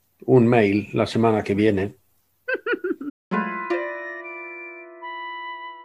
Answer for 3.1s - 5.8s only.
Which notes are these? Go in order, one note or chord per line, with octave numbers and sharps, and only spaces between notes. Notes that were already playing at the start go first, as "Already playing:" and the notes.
F#3 G#3 A3 E4 F4 B4
F4 C5 D5 A#6
D7
B5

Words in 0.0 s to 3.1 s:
un mail la semana que viene.